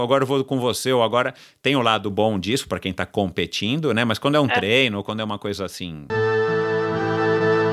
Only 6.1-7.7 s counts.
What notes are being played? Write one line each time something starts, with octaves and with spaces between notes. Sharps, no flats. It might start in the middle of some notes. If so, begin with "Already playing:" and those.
Already playing: A2 A4
E3
A2 G4
A4
E3 A4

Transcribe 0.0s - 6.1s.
agora eu vou com você, ou agora tem o lado bom disso para quem está competindo, né? Mas quando é um treino, ou quando é uma coisa assim,